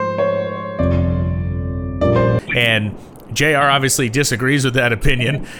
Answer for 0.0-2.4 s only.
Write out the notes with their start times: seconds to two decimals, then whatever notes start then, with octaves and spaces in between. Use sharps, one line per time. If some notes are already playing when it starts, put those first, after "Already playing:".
Already playing: G#2 F3 A3 C5
0.18 C#5
0.79 G1 F2 C3 D5
2.01 A#1 A#2 G3 A#3 C#4 D5
2.16 C5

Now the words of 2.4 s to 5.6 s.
And JR obviously disagrees with that opinion.